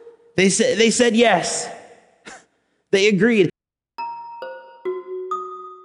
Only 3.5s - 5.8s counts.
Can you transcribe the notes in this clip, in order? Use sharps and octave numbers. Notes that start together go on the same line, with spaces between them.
A#5
C5
F#4
D#6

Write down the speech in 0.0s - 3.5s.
they said, they said yes. they agreed.